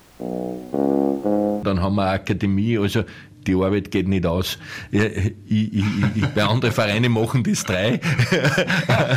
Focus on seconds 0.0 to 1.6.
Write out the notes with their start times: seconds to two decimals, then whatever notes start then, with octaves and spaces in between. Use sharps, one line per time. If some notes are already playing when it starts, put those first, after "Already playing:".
0.20 B1
0.73 C#2
1.24 G#2